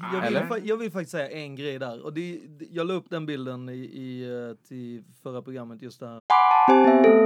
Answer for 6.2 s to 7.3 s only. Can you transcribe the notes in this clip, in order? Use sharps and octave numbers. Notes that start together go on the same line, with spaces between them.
F#5 G#5 B5 C6 D6
A5
C4 G4 C5 G#5
B3 E5
A3 B3 A4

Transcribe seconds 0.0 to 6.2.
jag, vill, Eller? jag vill faktiskt säga en grej där. Och det, jag la upp den bilden i, i eh, till förra programmet just där